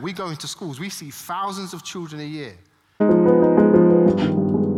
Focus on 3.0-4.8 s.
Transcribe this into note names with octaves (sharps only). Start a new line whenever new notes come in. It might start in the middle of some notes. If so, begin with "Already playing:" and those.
Already playing: G#3 D#4
F3
B3
D#4
G#3
F3
B3
G2
D#3
G2
G#3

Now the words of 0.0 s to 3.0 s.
We go into schools. We see thousands of children a year.